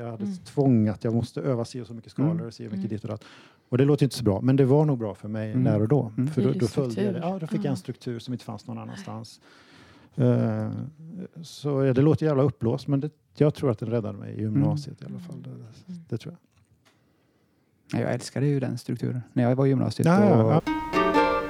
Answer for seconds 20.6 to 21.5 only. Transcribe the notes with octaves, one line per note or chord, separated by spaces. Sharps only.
D#4
F#3 A3 D#4 G4
D4 A#4 C5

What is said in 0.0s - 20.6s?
Jag hade Mm. tvång att jag måste öva si och så mycket skalor Mm. och si och mycket Mm. ditt och datt. Och det låter inte så bra, men det var nog bra för mig Mm. där och då. Mm. För då, då följde jag det. Ja, då fick jag Ja. en struktur som inte fanns någon annanstans. Eh, så ja, det låter jävla upplåst, men det, jag tror att den räddade mig i gymnasiet i alla fall. Det, Mm. det tror jag. Ja, Jag älskade ju den strukturen när jag var i gymnasiet Ja, ja, och, ja.